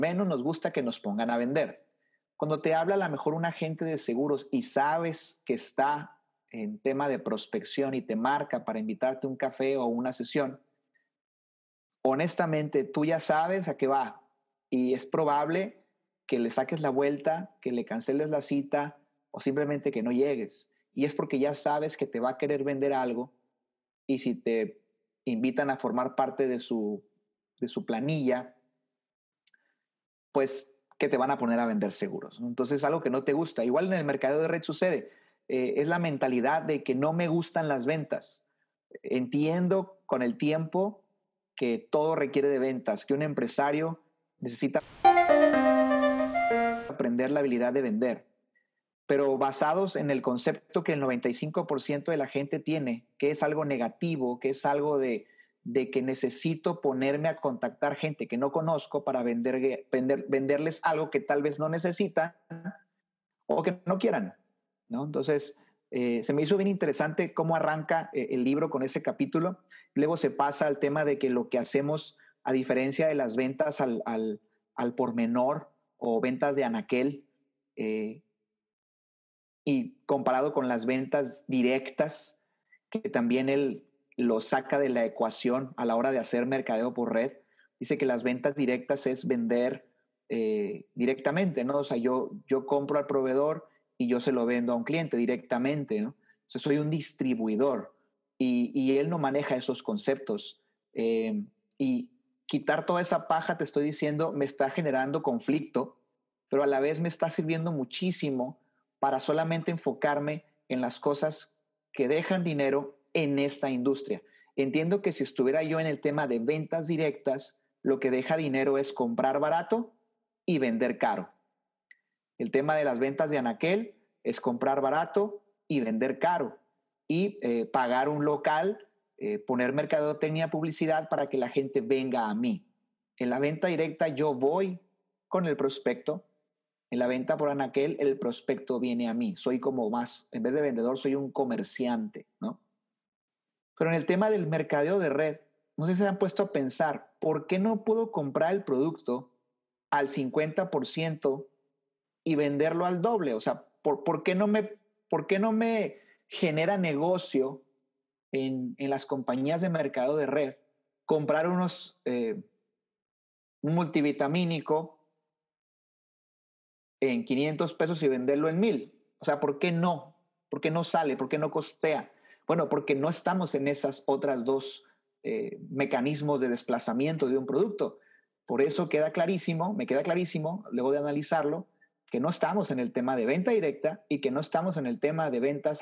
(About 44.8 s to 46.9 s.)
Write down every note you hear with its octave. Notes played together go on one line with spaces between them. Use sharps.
F4 G5
F5
D4 D#5
D#5
C4 D#5
D#5
D#5
D5
D5
D#5
F5
A#3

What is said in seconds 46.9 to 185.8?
aprender la habilidad de vender, pero basados en el concepto que el 95% de la gente tiene, que es algo negativo, que es algo de, que necesito ponerme a contactar gente que no conozco para vender, venderles algo que tal vez no necesitan o que no quieran. ¿no? Entonces, eh, se me hizo bien interesante cómo arranca eh, el libro con ese capítulo. Luego se pasa al tema de que lo que hacemos a diferencia de las ventas al, al, por menor o ventas de anaquel, eh, y comparado con las ventas directas, que también él lo saca de la ecuación a la hora de hacer mercadeo por red, dice que las ventas directas es vender eh, directamente, ¿no? O sea, yo, yo compro al proveedor y yo se lo vendo a un cliente directamente, ¿no? O sea, soy un distribuidor y, y él no maneja esos conceptos. Eh, y, quitar toda esa paja, te estoy diciendo, me está generando conflicto, pero a la vez me está sirviendo muchísimo para solamente enfocarme en las cosas que dejan dinero en esta industria. Entiendo que si estuviera yo en el tema de ventas directas, lo que deja dinero es comprar barato y vender caro. El tema de las ventas de Anaquel es comprar barato y vender caro y eh, pagar un local eh, poner mercadotecnia publicidad para que la gente venga a mí. En la venta directa yo voy con el prospecto, en la venta por anaquel el prospecto viene a mí. Soy como más, en vez de vendedor, soy un comerciante, ¿no? Pero en el tema del mercadeo de red, no sé si se han puesto a pensar, ¿por qué no puedo comprar el producto al 50% y venderlo al doble? O sea, ¿por, qué, no me, por qué no me genera negocio en, en, las compañías de mercado de red comprar unos, eh, un multivitamínico en 500 pesos y venderlo en 1000? O sea, ¿por qué no? ¿Por qué no sale? ¿Por qué no costea? Bueno, porque no estamos en esas otras dos eh, mecanismos de desplazamiento de un producto. Por eso queda clarísimo, me queda clarísimo, luego de analizarlo, que no estamos en el tema de venta directa y que no estamos en el tema de ventas